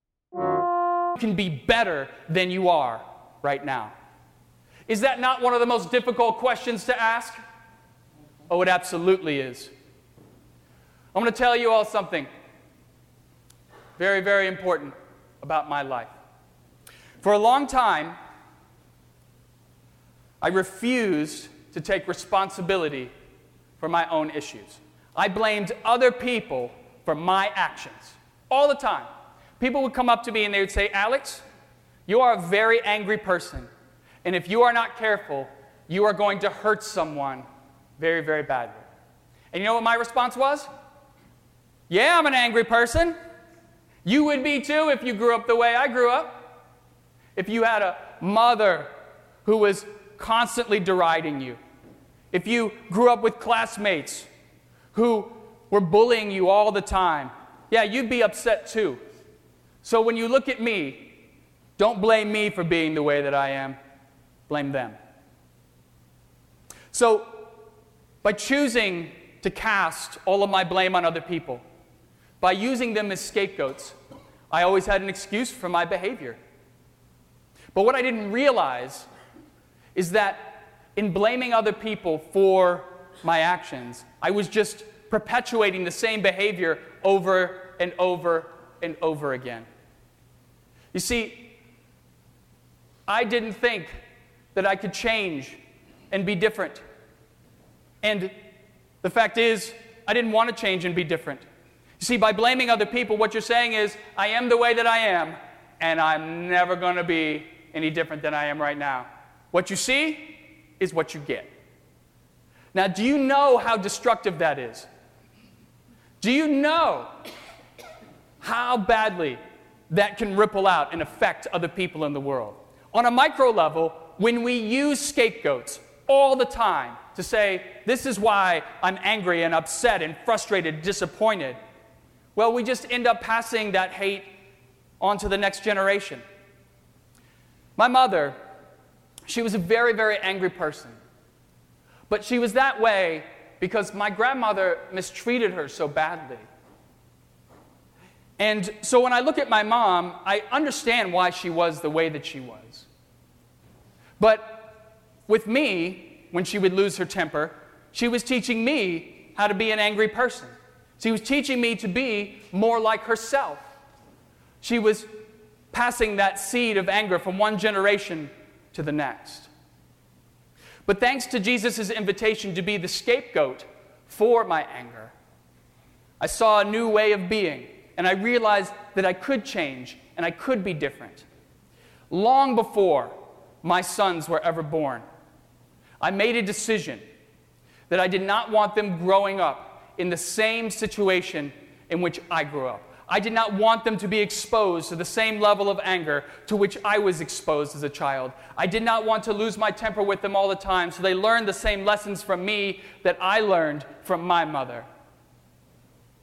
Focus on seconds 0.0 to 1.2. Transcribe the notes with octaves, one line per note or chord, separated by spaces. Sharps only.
F#2 D#3 F#3 F4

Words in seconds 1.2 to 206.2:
can be better than you are right now. Is that not one of the most difficult questions to ask? Oh, it absolutely is. I'm going to tell you all something very, very important about my life. For a long time, I refused to take responsibility for my own issues. I blamed other people for my actions all the time. People would come up to me and they would say, Alex, you are a very angry person. And if you are not careful, you are going to hurt someone very, very badly. And you know what my response was? Yeah, I'm an angry person. You would be too if you grew up the way I grew up. If you had a mother who was constantly deriding you. If you grew up with classmates who were bullying you all the time, yeah, you'd be upset too. So when you look at me, don't blame me for being the way that I am, blame them. So, by choosing to cast all of my blame on other people, by using them as scapegoats, I always had an excuse for my behavior. But what I didn't realize is that in blaming other people for my actions, I was just perpetuating the same behavior over and over and over again. You see, I didn't think that I could change and be different. And the fact is, I didn't want to change and be different. You see, by blaming other people, what you're saying is, I am the way that I am, and I'm never going to be any different than I am right now. What you see is what you get. Now, do you know how destructive that is? Do you know how badly that can ripple out and affect other people in the world? On a micro level, when we use scapegoats all the time to say, This is why I'm angry and upset and frustrated, disappointed, well, we just end up passing that hate on to the next generation. My mother, she was a very, very angry person. But she was that way because my grandmother mistreated her so badly. And so when I look at my mom, I understand why she was the way that she was. But with me, when she would lose her temper, she was teaching me how to be an angry person. She was teaching me to be more like herself. She was passing that seed of anger from one generation to the next. But thanks to Jesus' invitation to be the scapegoat for my anger, I saw a new way of being, and I realized that I could change and I could be different. Long before my sons were ever born, I made a decision that I did not want them growing up in the same situation in which I grew up. I did not want them to be exposed to the same level of anger to which I was exposed as a child. I did not want to lose my temper with them all the time, so they learned the same lessons from me that I learned from my mother.